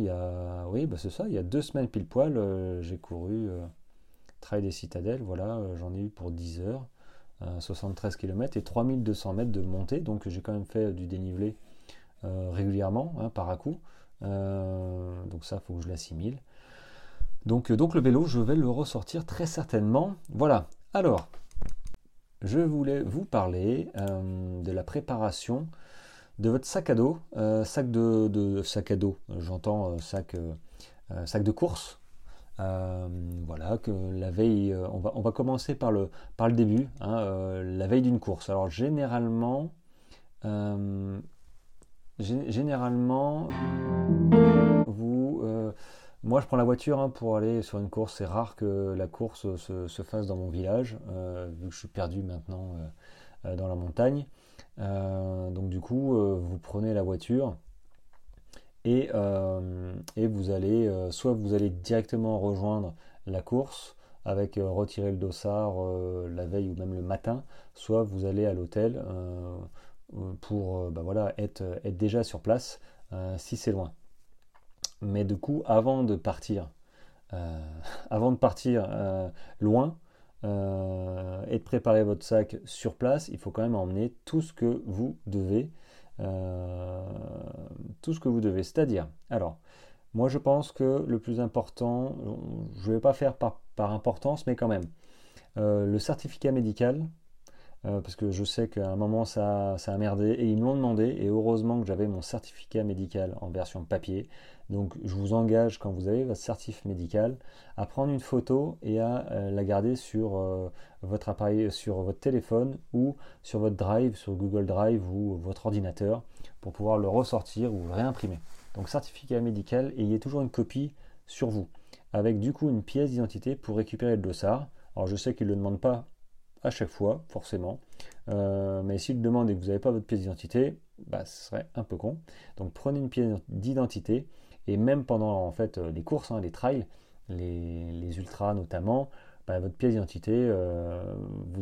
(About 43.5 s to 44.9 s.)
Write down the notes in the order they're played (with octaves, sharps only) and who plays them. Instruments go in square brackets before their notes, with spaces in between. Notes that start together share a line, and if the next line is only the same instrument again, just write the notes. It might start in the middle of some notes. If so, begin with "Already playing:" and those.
Already playing: [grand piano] F2 [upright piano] C3
[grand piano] F2
F2
E3
[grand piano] A3 [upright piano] A#3
[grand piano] D4